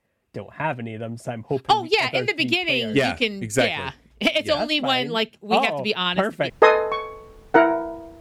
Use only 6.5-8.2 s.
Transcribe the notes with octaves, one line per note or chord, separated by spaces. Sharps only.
A4 B4 D#5 G#5 C6 D#6
C#6
E4 A#4 F#5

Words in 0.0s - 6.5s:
don't have any of them, so I'm hoping. Oh yeah, in the beginning, players- Yeah, you can exactly. Yeah, it's Yeah. only That's when like we have Oh, to be oh, honest Perfect.